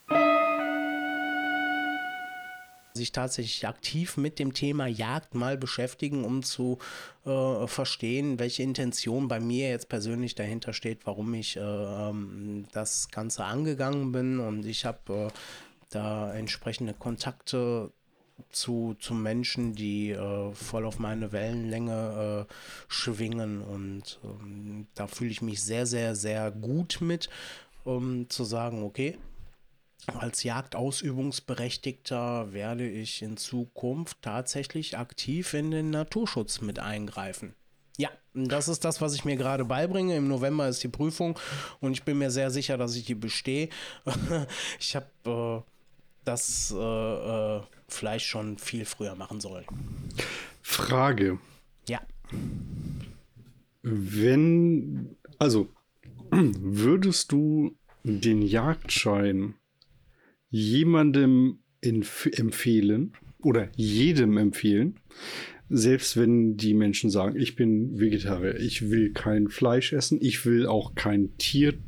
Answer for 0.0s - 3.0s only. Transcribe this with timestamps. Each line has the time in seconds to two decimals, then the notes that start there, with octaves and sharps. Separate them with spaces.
0.11 D4 E5 D#6
0.63 F#5